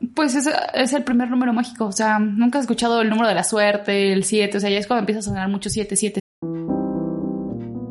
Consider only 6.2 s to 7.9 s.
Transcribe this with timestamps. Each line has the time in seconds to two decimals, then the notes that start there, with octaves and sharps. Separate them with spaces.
6.42 E3
6.68 G3 C4 D#4
6.95 E3
7.21 G3 C4 D#4
7.49 A#2
7.75 B3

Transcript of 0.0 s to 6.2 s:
Pues es, es el primer número mágico, o sea, nunca has escuchado el número de la suerte, el 7, o sea, ya es cuando empieza a sonar mucho 7, 7,